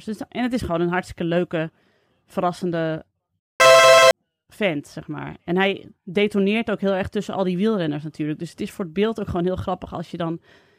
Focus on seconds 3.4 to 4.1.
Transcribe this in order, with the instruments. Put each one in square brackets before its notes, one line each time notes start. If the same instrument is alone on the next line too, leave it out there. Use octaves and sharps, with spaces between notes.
[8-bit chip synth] C5 E5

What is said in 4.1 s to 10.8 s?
vent, zeg maar. En hij detoneert ook heel erg tussen al die wielrenners natuurlijk. Dus het is voor het beeld ook gewoon heel grappig als je dan